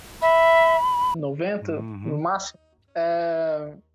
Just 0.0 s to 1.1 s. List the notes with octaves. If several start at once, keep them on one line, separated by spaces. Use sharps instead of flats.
E5 B5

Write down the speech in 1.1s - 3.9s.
90, Uhum. no máximo. É,